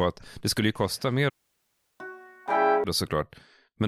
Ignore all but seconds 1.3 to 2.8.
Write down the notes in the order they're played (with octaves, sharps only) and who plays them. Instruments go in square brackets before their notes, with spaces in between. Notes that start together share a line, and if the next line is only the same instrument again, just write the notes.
[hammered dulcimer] F#4
[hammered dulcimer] C#3 G3 C#4 [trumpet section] E4 G5